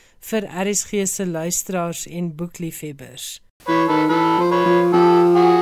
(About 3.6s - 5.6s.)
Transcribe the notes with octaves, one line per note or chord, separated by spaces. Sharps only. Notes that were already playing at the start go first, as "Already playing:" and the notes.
E3 B4 C#5
D#3 A4 B4
E3 A4 B4
F3 C5
B4 C#5
F3
F3 G4 A4
F#4 G#4